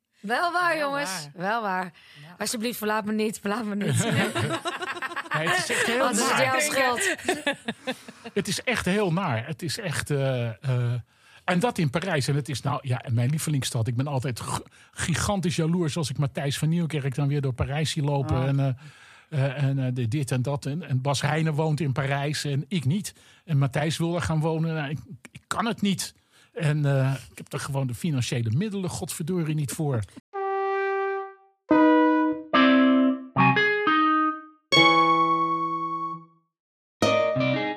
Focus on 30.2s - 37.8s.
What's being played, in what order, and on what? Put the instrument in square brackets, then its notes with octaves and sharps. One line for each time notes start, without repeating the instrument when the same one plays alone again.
[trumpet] G4
[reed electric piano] D#4 [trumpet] B4
[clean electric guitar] C4 E4 D5
C3 F#3 G#5
G#4
D#4
[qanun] E3 C#5 [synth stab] C#6
[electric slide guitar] A#4 D5 [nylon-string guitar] D#5
[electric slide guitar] C3 D5
D#4 G#4